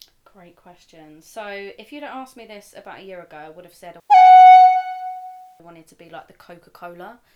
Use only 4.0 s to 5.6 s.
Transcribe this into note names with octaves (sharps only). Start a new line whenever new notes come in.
G#5
F#5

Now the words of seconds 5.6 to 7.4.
wanted to be like the Coca Cola